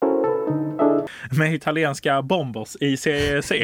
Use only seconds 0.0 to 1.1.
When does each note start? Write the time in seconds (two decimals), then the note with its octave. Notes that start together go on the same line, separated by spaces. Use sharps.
0.02 C#4 E4 F#4 A4 A#4 C5
0.24 A4 B4
0.47 D3 D#4
0.79 D4 E4 G#4 A4 D#5 E5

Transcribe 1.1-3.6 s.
med italienska bombers i CEC.